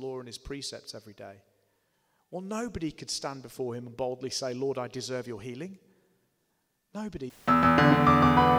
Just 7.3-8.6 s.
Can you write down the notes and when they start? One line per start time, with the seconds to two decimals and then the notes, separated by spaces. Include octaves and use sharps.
7.48 E2 E6
7.63 E2 E6
7.78 D3
7.92 D3
8.07 E2 D6
8.22 E2 D6
8.37 B3 B5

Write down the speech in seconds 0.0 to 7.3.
law, and his precepts every day? Well, nobody could stand before him and boldly say, Lord, I deserve your healing. Nobody.